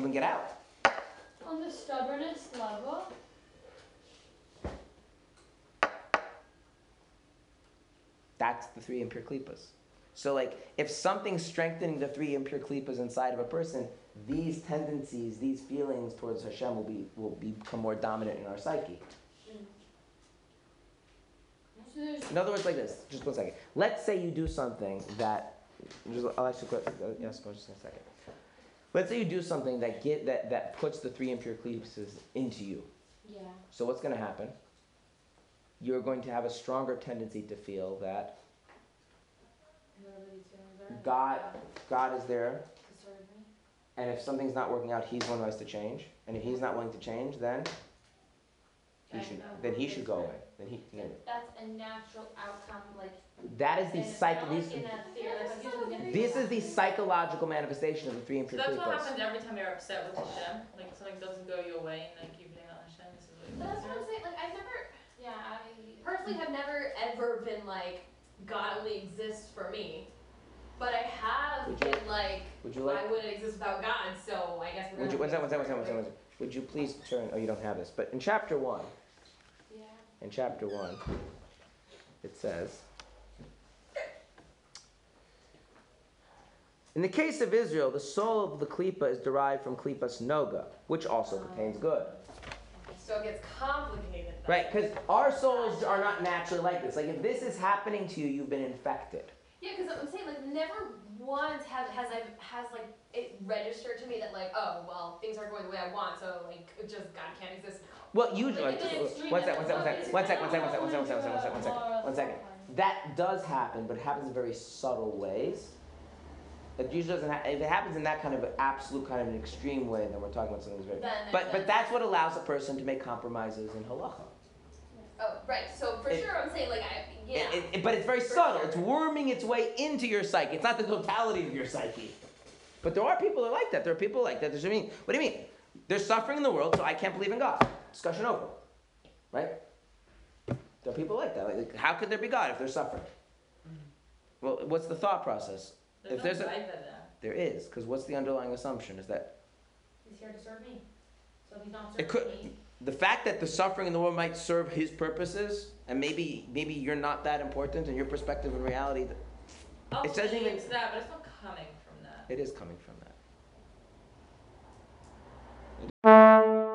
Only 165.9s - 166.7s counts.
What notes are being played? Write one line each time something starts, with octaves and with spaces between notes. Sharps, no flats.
A3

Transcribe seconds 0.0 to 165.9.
well, then get out. On the stubbornness level, That's the three impure klipas. So, like, if something's strengthening the three impure klipas inside of a person, these tendencies, these feelings towards Hashem will be will become more dominant in our psyche. In other words, like this. Just one second. Let's say you do something that. Just, I'll ask you a question. uh, Yes, go just in a second. Let's say you do something that get that that puts the three impure klipas into you. Yeah. So what's going to happen? You're going to have a stronger tendency to feel that Whoever these feelings are. God, God is there, To serve me. and if something's not working out, He's one who has to change. And if He's not willing to change, then He should, then He should go away. Then He, no. That's a natural outcome, like. that is the in- psych. These, like in a like if you was gonna this is the psychological manifestation of the three So that's what happens every time you're upset with Hashem. Like something doesn't go your way and like you blame it on Hashem. This is what that's what I'm saying. Like I've never Yeah, I. personally have never ever been like God only exists for me. But I have Would you- been like Would you like? I wouldn't exist without God, so I guess we're Would you? One gonna second. One second. One second. One second. one second. Would you please turn? Oh, you don't have this. But in chapter one, Yeah. In chapter one, it says. In the case of Israel, the soul of the klipa is derived from klipas noga, which also contains good. So it gets complicated. Right? Because our souls are not naturally like this. Like if this is happening to you, you've been infected. Yeah, because I'm saying like never once has has I has like it registered to me that like oh well things aren't going the way I want so like it just God can't exist now. Well, usually, Like, in an extreme one sec, one sec, one sec, one sec, one sec, one sec, one sec, one sec, one sec, one sec, one second, one second. That does happen, but it happens in very subtle ways. It usually doesn't. Ha- if it happens in that kind of an absolute kind of an extreme way, then we're talking about something that's very. Then But but that's what allows a person to make compromises in halacha. oh right so for It- sure I'm saying like I yeah It- it- but it's very subtle. sure. It's worming its way into your psyche. It's not the totality of your psyche. But there are people that like that. There are people like that. There's, I mean, what do you mean? There's suffering in the world, so I can't believe in God. Discussion over. Right? There are people like that. Like, how could there be God if there's suffering? Well, what's the thought process? There's If no there's a- there. There is, because what's the underlying assumption? Is that He's here to serve me. So if he's not serving It could- me, the fact that the suffering in the world might serve His purposes, and maybe maybe you're not that important, and your perspective in reality, It doesn't even- it's that, but it's not coming It is coming from that. It